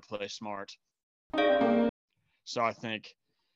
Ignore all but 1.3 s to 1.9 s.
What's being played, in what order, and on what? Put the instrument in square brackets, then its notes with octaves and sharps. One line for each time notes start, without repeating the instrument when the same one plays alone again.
[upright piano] D#4
[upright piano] D4 [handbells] G#4 D5 F5
[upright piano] C4
A#3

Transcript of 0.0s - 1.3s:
play smart